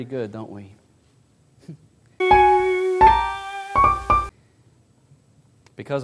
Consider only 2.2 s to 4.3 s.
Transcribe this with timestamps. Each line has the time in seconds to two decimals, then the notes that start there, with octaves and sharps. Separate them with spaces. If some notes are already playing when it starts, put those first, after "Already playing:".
Already playing: F#4
2.31 G#5
3.01 A5
3.07 G4 A#5
3.76 C#6
3.84 D6
4.10 D6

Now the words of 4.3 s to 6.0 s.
because